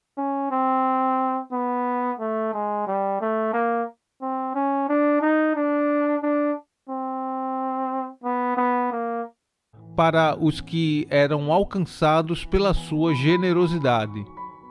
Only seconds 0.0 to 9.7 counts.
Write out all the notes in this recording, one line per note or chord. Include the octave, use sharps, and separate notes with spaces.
C#4
C4
B3
A3
G#3
G3
A3
A#3
C4
C#4
D4
D#4
D4
D4
C4
B3
B3
A#3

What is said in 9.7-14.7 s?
para os que eram alcançados pela sua generosidade.